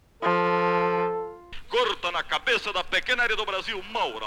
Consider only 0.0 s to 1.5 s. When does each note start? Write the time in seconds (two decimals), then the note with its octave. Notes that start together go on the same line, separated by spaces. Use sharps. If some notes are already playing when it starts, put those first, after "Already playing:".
0.22 F3 A4